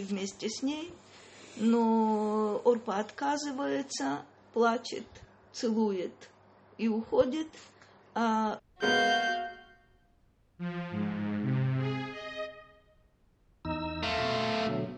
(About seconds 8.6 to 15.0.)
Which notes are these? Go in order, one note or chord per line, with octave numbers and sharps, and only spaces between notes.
G#3 A#3 B3 F#4 F5 G6
F3
G#2
C3
G#4
D#5
E2 D#4 E6
A3 F4
B2
B2 D3 F#3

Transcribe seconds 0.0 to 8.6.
вместе с ней, но Орпа отказывается, плачет, целует и уходит. А